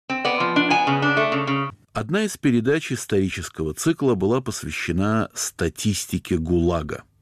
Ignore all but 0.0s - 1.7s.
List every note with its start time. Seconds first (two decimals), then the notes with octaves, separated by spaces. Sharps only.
0.10 C4
0.25 B3 D5
0.40 F3
0.56 D4
0.70 B3 G#5
0.87 C#3
1.02 D4
1.17 A3
1.32 C#3
1.47 C#3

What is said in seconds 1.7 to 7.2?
Одна из передач исторического цикла была посвящена статистике ГУЛАГа.